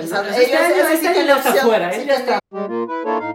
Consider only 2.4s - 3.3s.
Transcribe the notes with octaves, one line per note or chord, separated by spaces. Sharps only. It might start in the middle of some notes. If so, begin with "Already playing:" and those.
G3 G#3 G4
A#2 A#3 F4
E4 B4
A#3 D4 E4 F4 A4 C#5
A2 D#4 F5